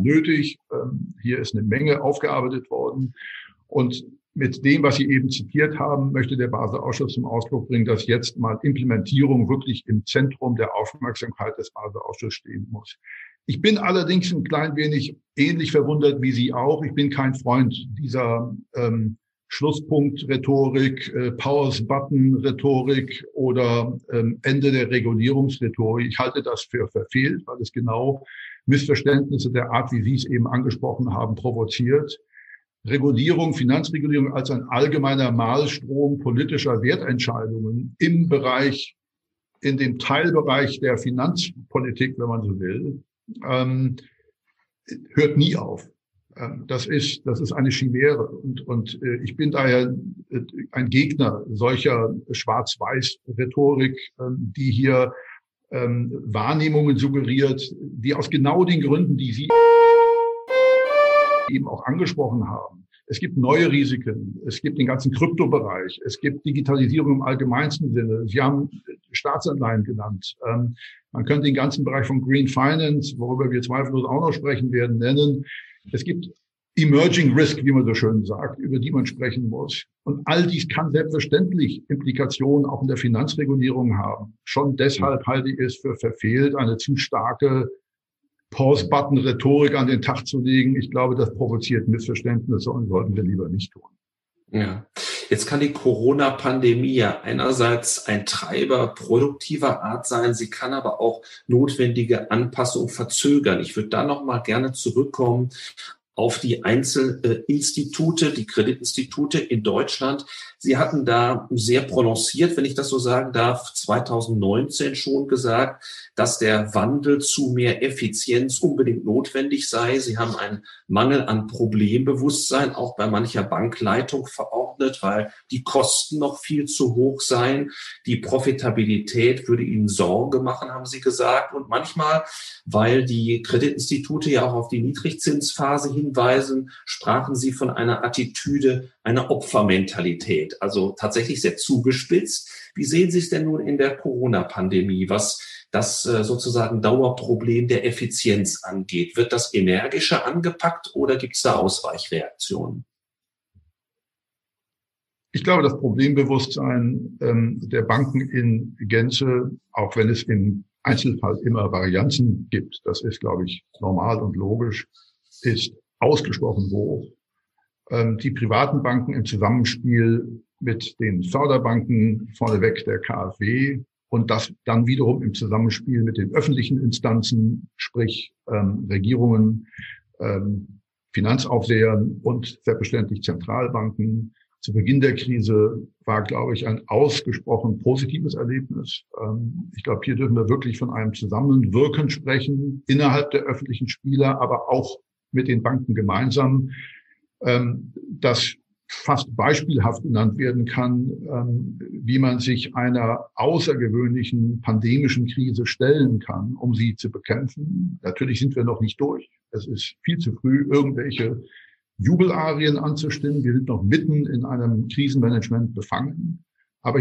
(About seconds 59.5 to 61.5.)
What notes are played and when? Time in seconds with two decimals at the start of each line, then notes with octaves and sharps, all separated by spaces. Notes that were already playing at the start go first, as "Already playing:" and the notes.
Already playing: A#4
60.50 C5
60.87 D5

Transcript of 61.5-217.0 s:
eben auch angesprochen haben. Es gibt neue Risiken. Es gibt den ganzen Kryptobereich. Es gibt Digitalisierung im allgemeinsten Sinne. Sie haben Staatsanleihen genannt. man könnte den ganzen Bereich von Green Finance, worüber wir zweifellos auch noch sprechen werden, nennen. Es gibt Emerging Risk, wie man so schön sagt, über die man sprechen muss. Und all dies kann selbstverständlich Implikationen auch in der Finanzregulierung haben. Schon deshalb halte ich es für verfehlt, eine zu starke Pause-Button-Rhetorik an den Tag zu legen. Ich glaube, das provoziert Missverständnisse und sollten wir lieber nicht tun. Ja. Jetzt kann die Corona-Pandemie ja einerseits ein Treiber produktiver Art sein, sie kann aber auch notwendige Anpassungen verzögern. Ich würde da noch mal gerne zurückkommen auf die Einzelinstitute, die Kreditinstitute in Deutschland. Sie hatten da sehr prononciert, wenn ich das so sagen darf, 2019 schon gesagt, dass der Wandel zu mehr Effizienz unbedingt notwendig sei. Sie haben einen Mangel an Problembewusstsein auch bei mancher Bankleitung verordnet, weil die Kosten noch viel zu hoch seien. Die Profitabilität würde ihnen Sorge machen, haben sie gesagt. Und manchmal, weil die Kreditinstitute ja auch auf die Niedrigzinsphase hinweisen, sprachen sie von einer Attitüde, einer Opfermentalität, also tatsächlich sehr zugespitzt. Wie sehen Sie es denn nun in der Corona-Pandemie, was das äh, sozusagen Dauerproblem der Effizienz angeht? Wird das energischer angepackt oder gibt es da Ausweichreaktionen? Ich glaube, das Problembewusstsein ähm, der Banken in Gänze, auch wenn es im Einzelfall immer Varianzen gibt, das ist, glaube ich, normal und logisch, ist ausgesprochen hoch. Ähm, die privaten Banken im Zusammenspiel mit den Förderbanken vorneweg der KfW und das dann wiederum im Zusammenspiel mit den öffentlichen Instanzen, sprich ähm, Regierungen, ähm, Finanzaufsehern und selbstverständlich Zentralbanken. Zu Beginn der Krise war, glaube ich, ein ausgesprochen positives Erlebnis. Ähm, ich glaube, hier dürfen wir wirklich von einem Zusammenwirken sprechen, innerhalb der öffentlichen Spieler, aber auch mit den Banken gemeinsam, ähm, das fast beispielhaft genannt werden kann, ähm, wie man sich einer außergewöhnlichen pandemischen Krise stellen kann, um sie zu bekämpfen. Natürlich sind wir noch nicht durch. Es ist viel zu früh, irgendwelche Jubelarien anzustimmen. Wir sind noch mitten in einem Krisenmanagement befangen. Aber